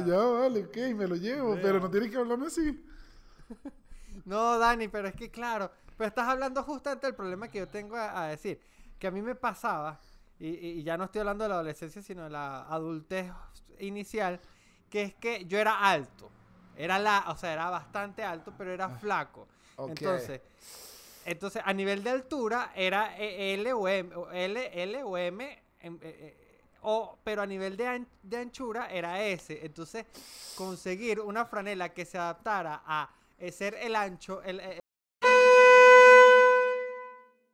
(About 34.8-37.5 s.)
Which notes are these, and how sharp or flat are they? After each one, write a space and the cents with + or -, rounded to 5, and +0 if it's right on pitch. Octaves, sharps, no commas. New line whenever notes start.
B4 +25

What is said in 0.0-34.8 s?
ya, vale, ok, me lo llevo, Deja. pero no tienes que hablarme así. No, Dani, pero es que claro, pero estás hablando justamente del problema que yo tengo a, a decir, que a mí me pasaba, y- y ya no estoy hablando de la adolescencia, sino de la adultez inicial, que es que yo era alto, era la, o sea, era bastante alto, pero era flaco. ok. Entonces, entonces a nivel de altura era eh, L o M, L, L o M, em, eh, eh, o, pero a nivel de, an- de anchura era S. Entonces, conseguir una franela que se adaptara a ser el ancho, el,